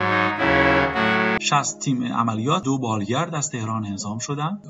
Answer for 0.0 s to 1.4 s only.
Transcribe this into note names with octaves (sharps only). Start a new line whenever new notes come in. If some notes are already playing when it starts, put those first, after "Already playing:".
Already playing: G#2 F#3
D#4
D#2 C#3 F#3 E4
A2 F#3 F#4